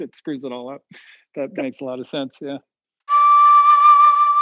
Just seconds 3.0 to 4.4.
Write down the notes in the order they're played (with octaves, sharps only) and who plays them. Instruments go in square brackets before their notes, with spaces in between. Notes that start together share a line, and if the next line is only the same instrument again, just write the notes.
[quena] D6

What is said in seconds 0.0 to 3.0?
It screws it all up. That makes a lot of sense. Yeah.